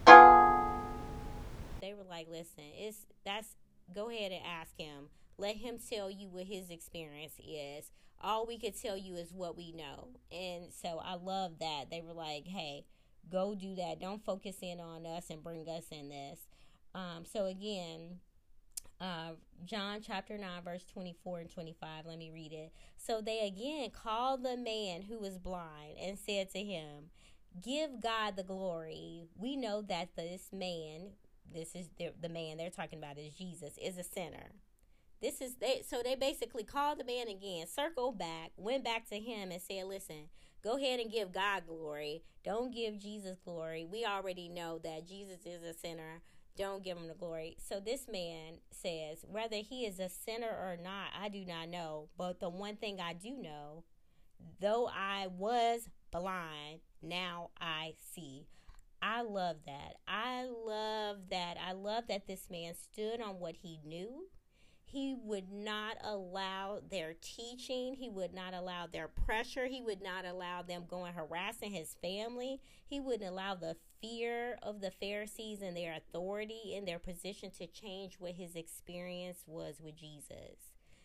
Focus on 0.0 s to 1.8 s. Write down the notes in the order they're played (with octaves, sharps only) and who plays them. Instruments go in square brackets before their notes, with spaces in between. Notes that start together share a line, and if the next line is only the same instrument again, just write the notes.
[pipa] D3 B3 F4 G#4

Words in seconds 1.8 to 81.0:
They were like, listen, it's that's go ahead and ask him. Let him tell you what his experience is. All we could tell you is what we know. And so I love that. They were like, hey, Go do that. Don't focus in on us and bring us in this. Um, so again, uh, John chapter 9, verse 24 and 25. Let me read it. So they again called the man who was blind and said to him, Give God the glory. We know that this man, this is the, the man they're talking about is Jesus, is a sinner. This is they so they basically called the man again, circled back, went back to him and said, Listen, Go ahead and give God glory. Don't give Jesus glory. We already know that Jesus is a sinner. Don't give him the glory. So this man says, whether he is a sinner or not, I do not know. But the one thing I do know, though I was blind, now I see. I love that. I love that. I love that this man stood on what he knew he would not allow their teaching. He would not allow their pressure. He would not allow them going harassing his family. He wouldn't allow the fear of the Pharisees and their authority and their position to change what his experience was with Jesus